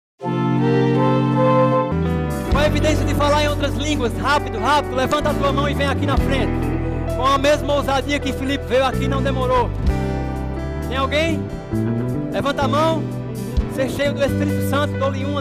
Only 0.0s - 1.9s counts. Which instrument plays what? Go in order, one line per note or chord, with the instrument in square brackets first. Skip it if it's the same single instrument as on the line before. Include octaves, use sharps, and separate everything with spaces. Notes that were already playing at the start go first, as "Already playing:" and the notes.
[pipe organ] C3 F3 A#3 D4 [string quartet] F4 A4
[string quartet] G4 A#4
A4 C5
A4 C5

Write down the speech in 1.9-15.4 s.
Com a evidência de falar em outras línguas, rápido, rápido, levanta a tua mão e vem aqui na frente. Com a mesma ousadia que Felipe veio aqui, não demorou. Tem alguém? Levanta a mão. Ser cheio do Espírito Santo. Dou-lhe uma,